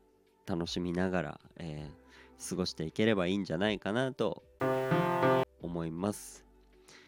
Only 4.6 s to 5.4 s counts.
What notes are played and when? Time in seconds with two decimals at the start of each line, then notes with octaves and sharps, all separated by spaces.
4.61 C3
4.91 F3
5.23 C3